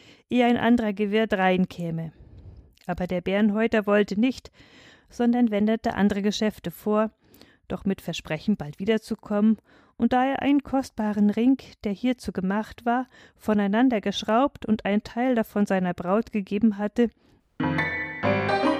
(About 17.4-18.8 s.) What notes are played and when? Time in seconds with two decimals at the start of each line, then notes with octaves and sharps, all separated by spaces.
17.60 F2 D#3
17.78 A6 B6 C#7
18.23 G#1 G3 D7
18.49 G4 D#5 G5
18.63 C#4 D#4 B5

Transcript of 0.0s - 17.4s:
ehe ein anderer Gewehr drein käme. Aber der Bärenhäuter wollte nicht, sondern wendete andere Geschäfte vor, doch mit Versprechen, bald wiederzukommen, und da er einen kostbaren Ring, der hierzu gemacht war, voneinander geschraubt und einen Teil davon seiner Braut gegeben hatte,